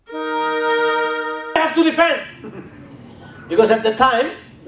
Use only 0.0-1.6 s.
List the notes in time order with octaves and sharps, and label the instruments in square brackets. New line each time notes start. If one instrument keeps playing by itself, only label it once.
[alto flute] D#4 [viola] A#4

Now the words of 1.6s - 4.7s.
have to repent. Because at the time,